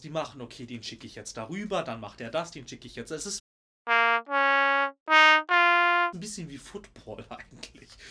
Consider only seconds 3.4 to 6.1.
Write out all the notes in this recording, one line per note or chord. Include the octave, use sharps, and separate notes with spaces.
A#3
C#4
D#4
F4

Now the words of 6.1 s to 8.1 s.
ein bisschen wie Football eigentlich.